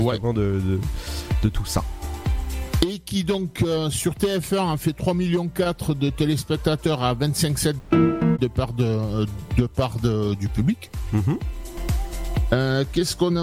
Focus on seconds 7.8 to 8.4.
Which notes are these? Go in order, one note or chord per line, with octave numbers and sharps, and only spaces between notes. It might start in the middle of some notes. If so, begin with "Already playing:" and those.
G2 E3 A#3 E4
E3 A#3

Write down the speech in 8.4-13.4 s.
de part de, de part de- du public. Euh, Qu'est-ce qu'on a